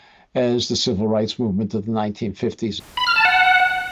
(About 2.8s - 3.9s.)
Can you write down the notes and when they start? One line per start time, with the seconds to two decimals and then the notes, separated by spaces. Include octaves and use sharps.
2.97 B5
3.07 F6
3.16 A5
3.25 F#5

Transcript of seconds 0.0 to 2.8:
as the civil rights movement of the 1950s